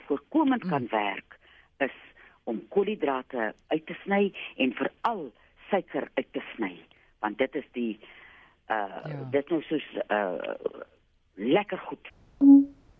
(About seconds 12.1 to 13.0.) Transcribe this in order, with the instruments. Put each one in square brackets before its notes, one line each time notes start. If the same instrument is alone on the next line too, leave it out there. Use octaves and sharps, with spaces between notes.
[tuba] C#4